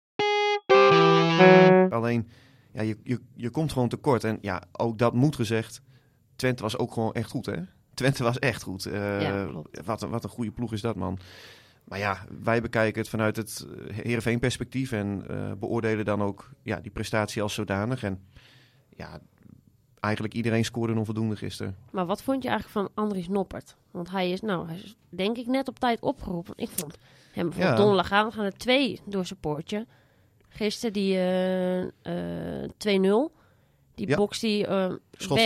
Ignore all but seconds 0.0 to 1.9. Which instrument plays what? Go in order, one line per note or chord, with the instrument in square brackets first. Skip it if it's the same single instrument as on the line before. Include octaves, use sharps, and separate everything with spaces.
[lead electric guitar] G#4
[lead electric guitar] G3 C5 [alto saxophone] G4
[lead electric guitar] E3
[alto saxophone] F#3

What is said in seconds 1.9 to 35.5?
Alleen, ja, je, je, je komt gewoon tekort. En ja, ook dat moet gezegd. Twente was ook gewoon echt goed, hè? Twente was echt goed. Eh, Ja, wat, een, wat een goede ploeg is dat, man. Maar ja, wij bekijken het vanuit het Heerenveen perspectief en eh, beoordelen dan ook ja, die prestatie als zodanig. En ja, eigenlijk iedereen scoorde onvoldoende gisteren. Maar wat vond je eigenlijk van Andries Noppert? Want hij is, nou, hij is denk ik net op tijd opgeroepen. Ik vond hem bijvoorbeeld Ja. donderdag aan gaan er twee door zijn poortje. Gisteren die eh, eh, 2-0. Die Ja. hij eh, Schot weg.